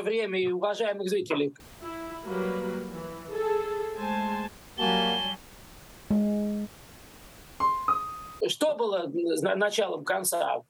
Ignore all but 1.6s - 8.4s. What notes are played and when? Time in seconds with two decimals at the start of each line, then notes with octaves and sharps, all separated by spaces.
1.83 E4
2.26 F#3 G3 A#3 F#4 B4
2.95 E3
3.33 G#4 A4
3.97 G#3 A3 C5 G#5 A5 C6
4.78 F#3 G3 A#3 F#4 G#5 A5 G7
6.11 G#3
7.60 C6
7.88 D#6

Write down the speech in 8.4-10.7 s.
Что было началом конца?